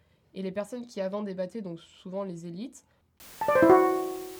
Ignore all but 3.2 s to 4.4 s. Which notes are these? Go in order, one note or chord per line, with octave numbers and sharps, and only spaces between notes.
A5
D5
C5
E4
F#4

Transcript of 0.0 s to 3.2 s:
Et les personnes qui avant débattaient, donc souvent les élites,